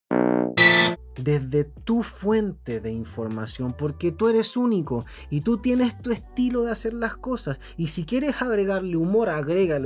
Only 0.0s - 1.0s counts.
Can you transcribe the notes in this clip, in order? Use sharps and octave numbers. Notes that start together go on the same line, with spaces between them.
B1
A#2 F3 A3 B6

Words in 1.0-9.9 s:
desde tu fuente de información, porque tú eres único y tú tienes tu estilo de hacer las cosas. Y si quieres agregarle humor, agrégalo.